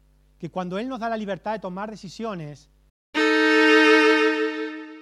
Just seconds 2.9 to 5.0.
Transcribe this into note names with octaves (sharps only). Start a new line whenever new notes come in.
D#4 A4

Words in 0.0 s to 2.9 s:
que cuando Él nos da la libertad de tomar decisiones,